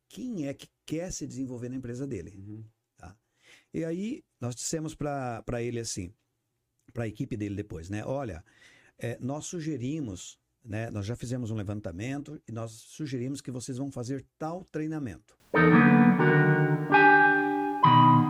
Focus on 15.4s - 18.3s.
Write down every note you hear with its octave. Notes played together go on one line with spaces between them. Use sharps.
E2 D#4 A4 A#4
D3 F#3 A#3 B3
D3 D#3 F#4 A#4
D4 G4 G#5
B2 D#3 B5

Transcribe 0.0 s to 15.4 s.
quem é que quer se desenvolver na empresa dele. Uhum. Tá? E aí nós dissemos para ele assim, para a equipe dele depois, né? Olha, é, nós sugerimos né? Nós já fizemos um levantamento e nós sugerimos que vocês vão fazer tal treinamento.